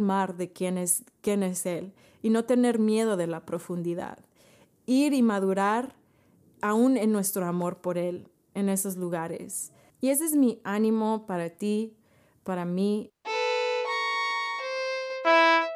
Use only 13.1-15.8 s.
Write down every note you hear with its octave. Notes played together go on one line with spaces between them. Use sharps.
A4 B4
A#5 C#6
C5
E4 E5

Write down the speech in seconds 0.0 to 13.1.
mar de quién es, quién es Él y no tener miedo de la profundidad. Ir y madurar aún en nuestro amor por Él en esos lugares. Y ese es mi ánimo para ti, para mí,